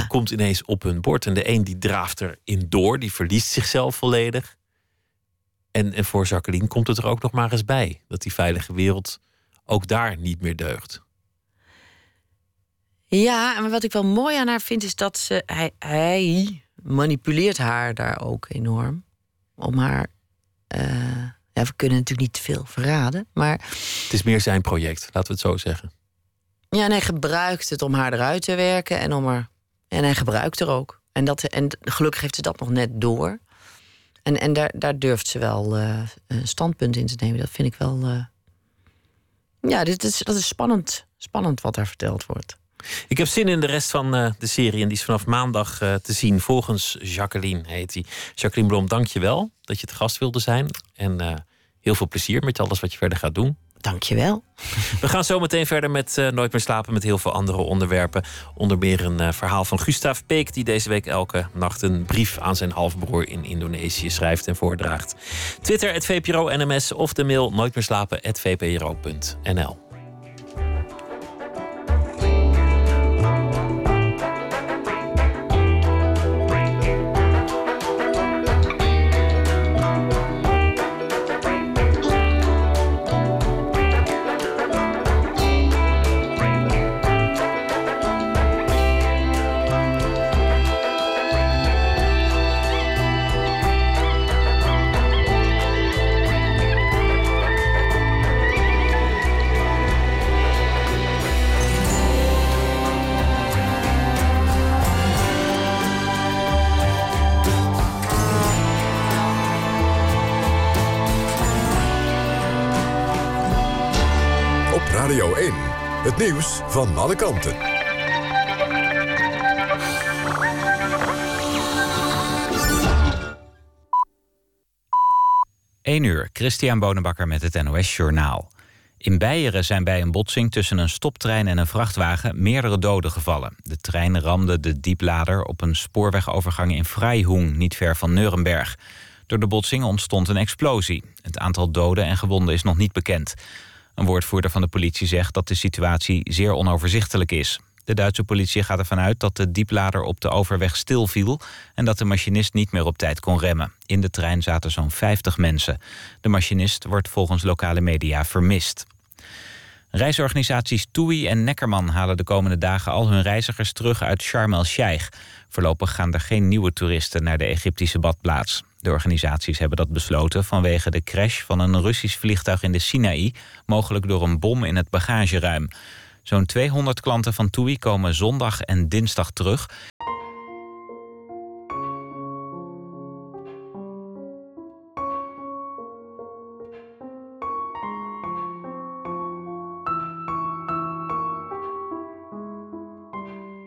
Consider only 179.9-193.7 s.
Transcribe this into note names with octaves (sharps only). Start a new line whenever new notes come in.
A#5
A#3 C6
F4
A#3
F4
C#3 C#6
C#3
F3
C#3
G4
G3
C#4
E4
C#4 C#6
C#4
A#3
A#3
A#4
C4
A#4 C#6
A#5
G#3 C6
F3 C#6
C4
F3 C#6
F4
E3 E6
E3 C#6
E3 E6
A#3 C#6
G4
E4
G#3
E4
G3 C6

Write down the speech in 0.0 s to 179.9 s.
die komt ineens op hun bord. En de een die draaft erin door, die verliest zichzelf volledig. En, en voor Jacqueline komt het er ook nog maar eens bij. Dat die veilige wereld ook daar niet meer deugt. Ja, en wat ik wel mooi aan haar vind, is dat ze, hij, hij manipuleert haar daar ook enorm. Om haar. eh, ja, we kunnen natuurlijk niet te veel verraden. Maar Het is meer zijn project, laten we het zo zeggen. ja, en hij gebruikt het om haar eruit te werken en om haar. En hij gebruikt er ook. En, dat, en gelukkig heeft ze dat nog net door. En, en daar, daar durft ze wel eh, een standpunt in te nemen. Dat vind ik wel. eh, ja, dit is, dat is spannend, spannend wat daar verteld wordt. Ik heb zin in de rest van eh, de serie. En die is vanaf maandag te zien. Volgens Jacqueline heet die. Jacqueline Blom, dank je wel dat je te gast wilde zijn. En heel veel plezier met alles wat je verder gaat doen. Dank je wel. We gaan zo meteen verder met eh, Nooit meer slapen met heel veel andere onderwerpen. Onder meer een eh, verhaal van Gustav Peek... die deze week elke nacht een brief aan zijn halfbroer in Indonesië schrijft en voordraagt. Twitter, het VPRO NMS of de mail nooitmeerslapen.vpro.nl Het nieuws van alle kanten. 1 uur, Christian Bonenbakker met het NOS Journaal. In Beieren zijn bij een botsing tussen een stoptrein en een vrachtwagen meerdere doden gevallen. De trein ramde de dieplader op een spoorwegovergang in Freihung, niet ver van Nuremberg. Door de botsing ontstond een explosie. Het aantal doden en gewonden is nog niet bekend. Een woordvoerder van de politie zegt dat de situatie zeer onoverzichtelijk is. De Duitse politie gaat ervan uit dat de dieplader op de overweg stilviel... en dat de machinist niet meer op tijd kon remmen. In de trein zaten zo'n 50 mensen. De machinist wordt volgens lokale media vermist. Reisorganisaties TUI en Neckerman halen de komende dagen al hun reizigers terug uit Sharm el-Sheikh. Voorlopig gaan er geen nieuwe toeristen naar de Egyptische badplaats. De organisaties hebben dat besloten vanwege de crash van een Russisch vliegtuig in de Sinaï, mogelijk door een bom in het bagageruim. Zo'n 200 klanten van TUI komen zondag en dinsdag terug.